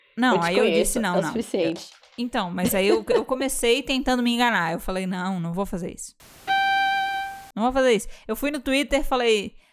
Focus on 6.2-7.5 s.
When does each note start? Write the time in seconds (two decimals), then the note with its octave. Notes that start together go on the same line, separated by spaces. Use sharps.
6.48 G5